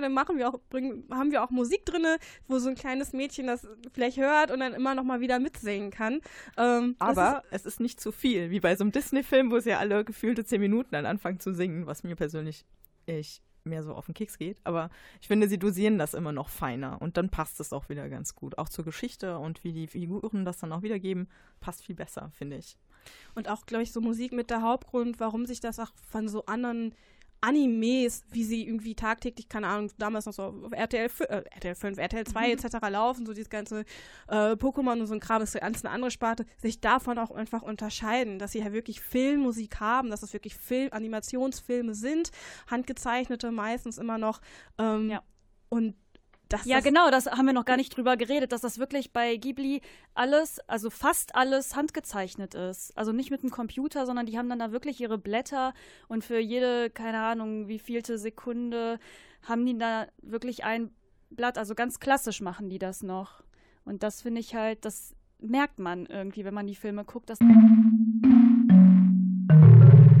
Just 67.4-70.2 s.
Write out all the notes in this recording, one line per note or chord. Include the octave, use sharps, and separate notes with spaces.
A#3
A3
C4
A#3
F#3
D#3
A#2
C#3
D#3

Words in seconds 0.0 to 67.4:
dann machen wir auch, bringen, haben wir auch Musik drinne, wo so ein kleines Mädchen das vielleicht hört und dann immer noch mal wieder mitsingen kann. Ähm, das Es ist nicht zu viel, wie bei so einem Disney-Film, wo sie ja alle gefühlte zehn Minuten dann anfangen zu singen, was mir persönlich ich mehr so auf den Keks geht. Aber ich finde, sie dosieren das immer noch feiner und dann passt es auch wieder ganz gut. Auch zur Geschichte und wie die Figuren das dann auch wiedergeben, passt viel besser, finde ich. Und auch, glaube ich, so Musik mit der Hauptgrund, warum sich das auch von so anderen Animes, wie sie irgendwie tagtäglich, keine Ahnung, damals noch so auf RTL, äh, RTL 5, RTL 2 etc. laufen, so dieses ganze äh, Pokémon und so ein Kram ist ganz eine andere Sparte, sich davon auch einfach unterscheiden, dass sie ja wirklich Filmmusik haben, dass es wirklich Film, Animationsfilme sind, handgezeichnete meistens immer noch. Ähm, Ja. Und dass Ja, das genau, das haben wir noch gar nicht drüber geredet, dass das wirklich bei Ghibli alles, also fast alles handgezeichnet ist. Also nicht mit einem Computer, sondern die haben dann da wirklich ihre Blätter und für jede, keine Ahnung, wie vielte Sekunde haben die da wirklich ein Blatt, also ganz klassisch machen die das noch. Und das finde ich halt, das merkt man irgendwie, wenn man die Filme guckt, dass